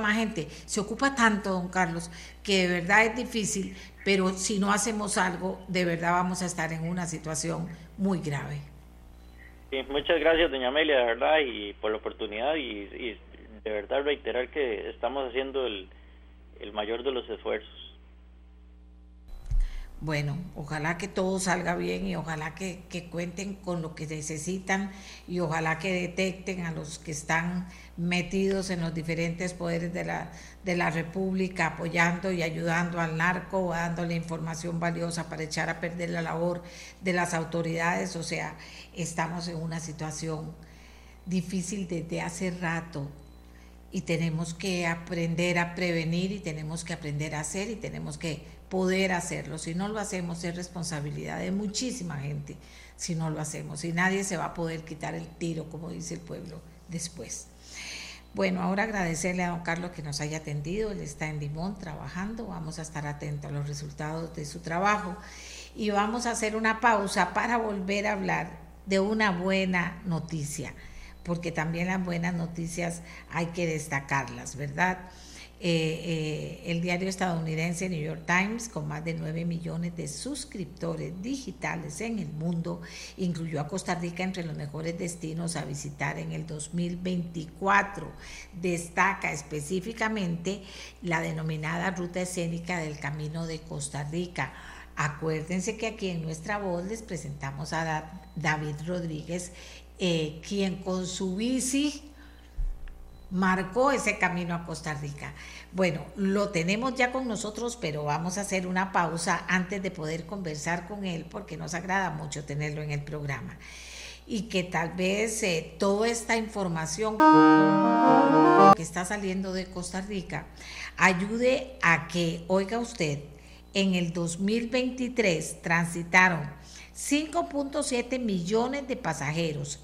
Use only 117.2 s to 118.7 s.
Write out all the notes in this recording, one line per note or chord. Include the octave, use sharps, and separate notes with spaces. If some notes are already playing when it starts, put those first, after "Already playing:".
Already playing: D#4
D#3
G3
A#3
C4
D#3
C#4
D#3 D#4
F4
G3 G4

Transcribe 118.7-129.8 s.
que está saliendo de Costa Rica ayude a que, oiga usted, en el 2023 transitaron 5.7 millones de pasajeros